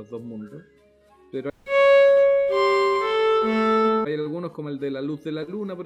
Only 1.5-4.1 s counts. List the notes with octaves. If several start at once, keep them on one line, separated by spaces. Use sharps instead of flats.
C#5
G4 C6
A4
A3 A4